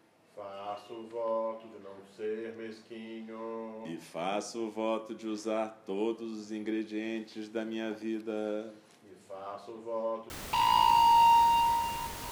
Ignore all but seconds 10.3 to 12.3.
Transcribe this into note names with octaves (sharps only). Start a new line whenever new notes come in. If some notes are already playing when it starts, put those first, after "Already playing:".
A#5 B5